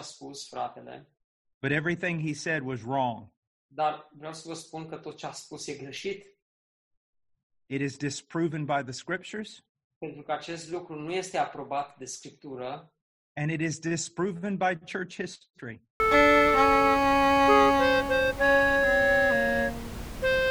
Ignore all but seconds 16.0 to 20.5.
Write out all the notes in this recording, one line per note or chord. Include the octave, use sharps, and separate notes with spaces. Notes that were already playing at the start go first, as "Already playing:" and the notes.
Already playing: A4
D4
C#4
G#4
C5
C5
C#4 C#5
C4
A#3
C5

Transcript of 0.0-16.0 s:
spus fratele, but everything he said was wrong. dar vreau să vă spun că tot ce a spus e greșit, It is disproven by the scriptures, pentru că acest lucru nu este aprobat de Scriptură and it is disproven by church history.